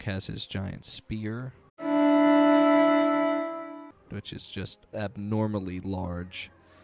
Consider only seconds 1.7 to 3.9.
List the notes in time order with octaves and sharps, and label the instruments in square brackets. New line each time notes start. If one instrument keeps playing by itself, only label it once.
[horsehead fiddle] D4 E4